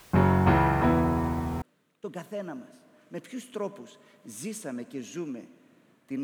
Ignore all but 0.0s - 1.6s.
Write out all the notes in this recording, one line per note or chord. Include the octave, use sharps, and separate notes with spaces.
F#1 F#2 C#3 F#3
C#2 C#3 E3
E1 E2 E3 B3 E4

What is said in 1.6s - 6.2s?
τον καθένα μας. Με ποιους τρόπους ζήσαμε και ζούμε την